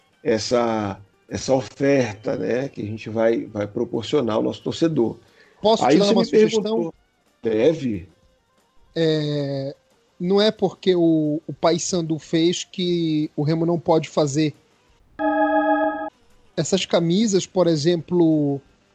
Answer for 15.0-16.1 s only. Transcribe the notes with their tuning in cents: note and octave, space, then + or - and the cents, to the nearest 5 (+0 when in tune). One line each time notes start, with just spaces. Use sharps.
D4 +40 D#5 +30 G#5 +0